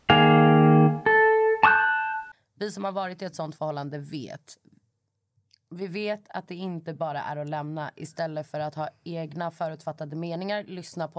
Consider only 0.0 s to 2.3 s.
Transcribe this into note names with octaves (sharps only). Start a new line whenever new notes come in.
D#3 A#3 G#4 F5
A4
A5 C#6 D#6 F#6 G6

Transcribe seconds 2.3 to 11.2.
Vi som har varit i ett sånt förhållande vet. Vi vet att det inte bara är att lämna. Istället för att ha egna förutfattade meningar, lyssna på